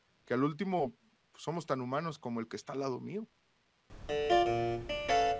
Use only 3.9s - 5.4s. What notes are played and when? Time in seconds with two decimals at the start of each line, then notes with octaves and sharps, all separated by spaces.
4.09 D3
4.30 F4 D5
4.46 A#2
4.89 D4
5.09 C#4 A4 B4 C#5 F5 A5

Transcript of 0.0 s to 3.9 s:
que al último pues, somos tan humanos como el que está al lado mío.